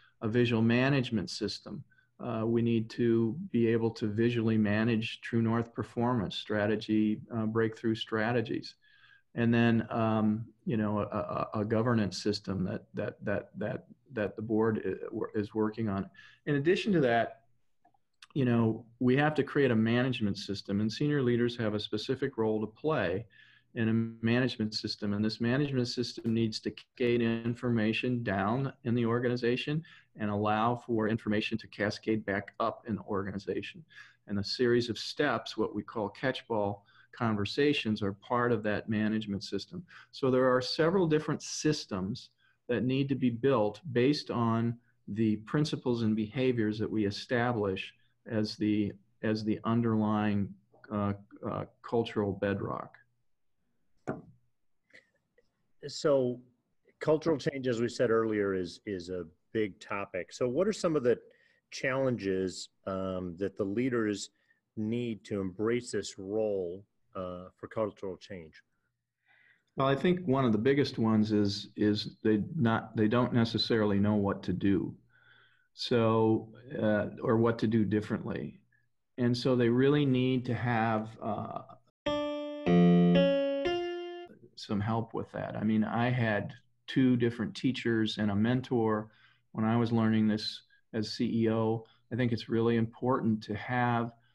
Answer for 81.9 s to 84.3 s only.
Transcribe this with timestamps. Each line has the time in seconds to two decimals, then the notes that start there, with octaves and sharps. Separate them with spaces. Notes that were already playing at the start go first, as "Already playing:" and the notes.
82.06 D4
82.67 F2
83.15 C#4
83.65 F4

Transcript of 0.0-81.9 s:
a visual management system. Uh, we need to be able to visually manage True North performance strategy, uh, breakthrough strategies, and then um, you know a, a, governance system that that that that that the board is working on. In addition to that, you know, we have to create a management system, and senior leaders have a specific role to play in a management system. And this management system needs to cascade information down in the organization and allow for information to cascade back up in the organization. And a series of steps, what we call catchball conversations, are part of that management system. So there are several different systems that need to be built based on the principles and behaviors that we establish as the as the underlying uh, uh, cultural bedrock. So, cultural change, as we said earlier, is is a big topic. So, what are some of the challenges um, that the leaders need to embrace this role uh, for cultural change? Well, I think one of the biggest ones is is they not they don't necessarily know what to do. So uh, or what to do differently. And so they really need to have uh,